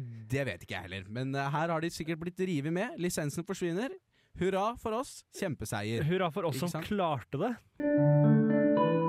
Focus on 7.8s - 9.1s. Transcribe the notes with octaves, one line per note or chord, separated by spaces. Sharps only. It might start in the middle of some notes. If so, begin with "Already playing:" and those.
Already playing: D4
D3
A3
D4
E3 B4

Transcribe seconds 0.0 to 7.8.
det vet ikke jeg heller. Men uh, her har de sikkert blitt revet med. Lisensen forsvinner. Hurra for oss. Kjempeseier. Hurra for oss Ikke som sant? klarte det.